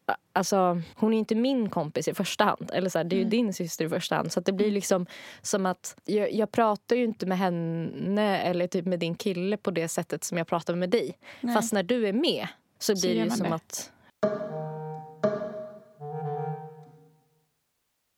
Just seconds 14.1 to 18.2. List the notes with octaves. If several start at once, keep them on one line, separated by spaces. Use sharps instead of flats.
G#3
D#3
G#3
D3
D#3
D3
D#3